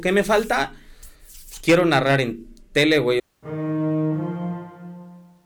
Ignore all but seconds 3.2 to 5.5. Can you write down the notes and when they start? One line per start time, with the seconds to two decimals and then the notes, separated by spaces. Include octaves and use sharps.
3.43 D#3
4.16 F3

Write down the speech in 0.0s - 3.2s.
¿Qué me falta? Quiero narrar en tele, güey.